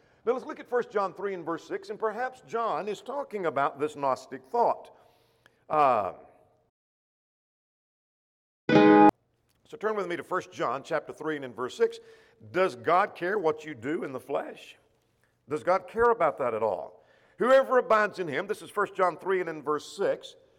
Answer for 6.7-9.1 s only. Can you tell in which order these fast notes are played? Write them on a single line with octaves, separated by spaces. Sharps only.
B4 D#4 G#3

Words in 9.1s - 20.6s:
so turn with me to 1 John chapter 3 and in verse 6. Does God care what you do in the flesh? Does God care about that at all? Whoever abides in him, this is 1 John 3 and in verse 6,